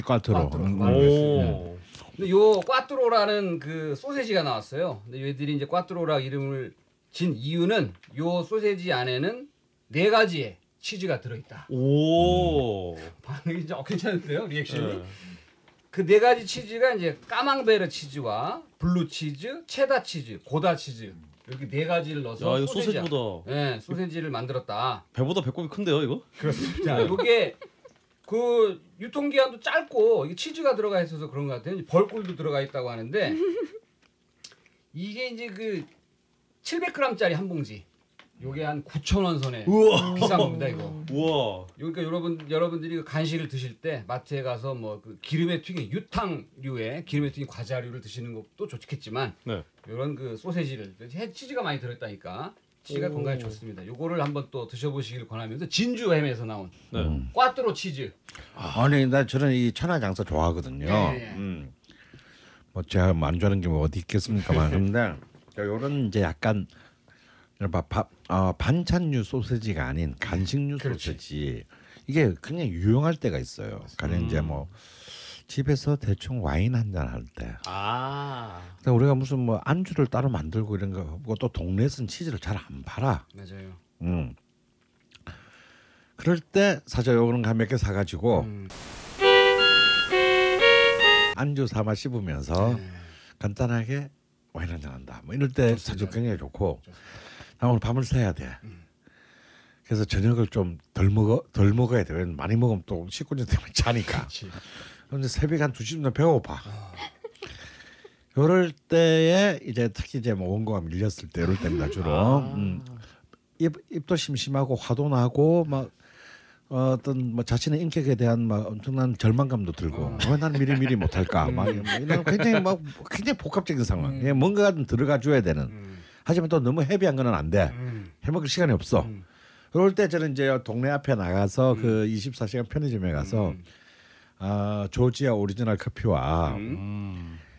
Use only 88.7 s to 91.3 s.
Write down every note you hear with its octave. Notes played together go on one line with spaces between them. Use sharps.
G4 B4
F6 G#6
F#4 C5
A#4 C#5
G#4 A#5